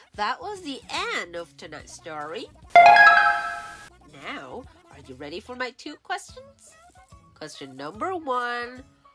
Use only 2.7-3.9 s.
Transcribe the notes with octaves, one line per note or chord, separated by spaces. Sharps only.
F5
G#5
G#6
E6
G6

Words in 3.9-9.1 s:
Now, are you ready for my two questions? Question number one